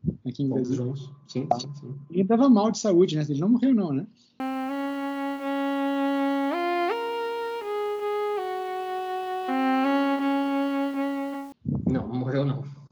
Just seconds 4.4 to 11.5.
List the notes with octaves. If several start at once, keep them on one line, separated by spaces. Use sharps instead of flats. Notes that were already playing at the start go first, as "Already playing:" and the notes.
Already playing: C4
C#4
C#4
F4
A#4
G#4
G#4
F#4
C4
C#4
C#4
C#4